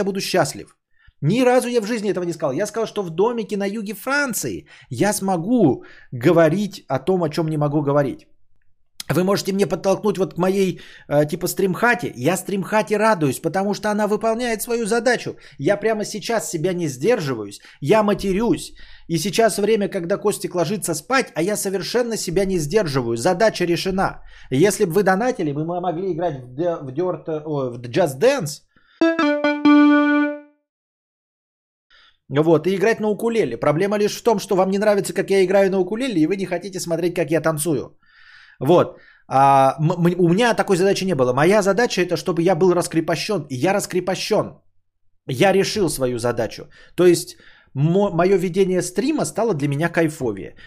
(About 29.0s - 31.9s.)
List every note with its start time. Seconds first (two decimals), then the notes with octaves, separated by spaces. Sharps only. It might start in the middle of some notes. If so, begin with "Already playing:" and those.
29.01 E4
29.19 E4
29.23 D4
29.44 D4
29.65 D4